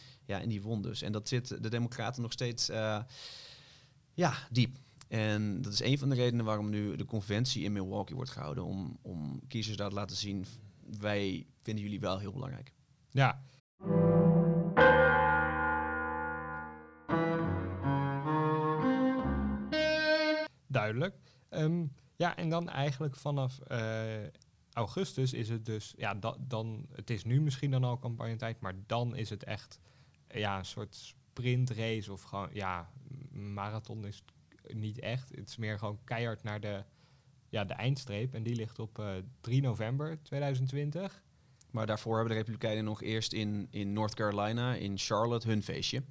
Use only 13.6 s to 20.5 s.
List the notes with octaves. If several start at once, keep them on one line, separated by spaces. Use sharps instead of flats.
G#1 E3 F3 G3
D#2 B4 C5 G6
E3
F#2
C#3
D#3
C4
C#2
D#4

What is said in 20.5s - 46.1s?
duidelijk. Ehm, ja, en dan eigenlijk vanaf eh, augustus is het dus, ja, da- dan, het is nu misschien dan al campagnetijd, maar dan is het echt ja, een soort sprintrace of gewoon, ja, marathon is niet echt. Het is meer gewoon keihard naar de, ja, de eindstreep en die ligt op eh 3 november 2020. Maar daarvoor hebben de Republikeinen nog eerst in, in North Carolina, in Charlotte, hun feestje.